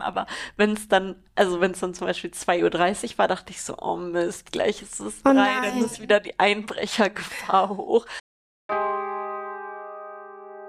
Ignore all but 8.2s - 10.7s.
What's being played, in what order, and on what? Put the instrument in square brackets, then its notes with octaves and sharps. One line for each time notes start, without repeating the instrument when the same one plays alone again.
[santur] G#3 G4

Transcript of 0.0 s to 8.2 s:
Aber wenn es dann, also wenn es dann zum Beispiel 2.30 Uhr war, dachte ich so, oh Mist, gleich ist es Oh drei, nein. dann ist wieder die Einbrechergefahr hoch.